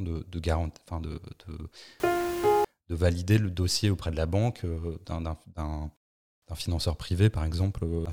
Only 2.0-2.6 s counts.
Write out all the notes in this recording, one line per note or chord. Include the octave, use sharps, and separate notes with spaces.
F4
G#4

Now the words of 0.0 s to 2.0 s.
de, de, de,